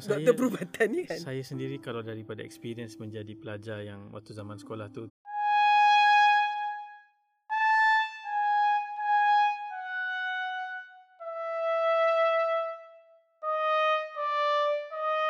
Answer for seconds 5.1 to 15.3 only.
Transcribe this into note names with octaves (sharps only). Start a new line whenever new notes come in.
G#5
A5
G#5
G#5
F#5
E5
D#5
D5
D#5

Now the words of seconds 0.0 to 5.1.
saya, perubatan ni kan? Saya sendiri kalau daripada experience menjadi pelajar yang waktu zaman sekolah tu